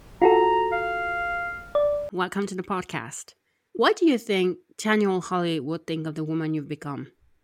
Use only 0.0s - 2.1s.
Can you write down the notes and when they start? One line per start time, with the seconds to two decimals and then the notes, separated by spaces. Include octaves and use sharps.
0.22 F4 F#4 A4 A#5
0.72 F5
1.75 D5